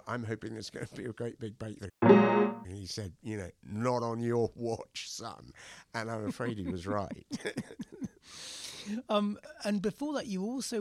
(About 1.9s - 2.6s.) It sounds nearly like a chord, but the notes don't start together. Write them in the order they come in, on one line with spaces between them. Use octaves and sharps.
A#2 F#3 G#3